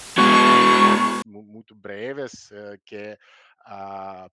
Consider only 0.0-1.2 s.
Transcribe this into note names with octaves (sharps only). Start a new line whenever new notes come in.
G#3 B3 F#4 C#6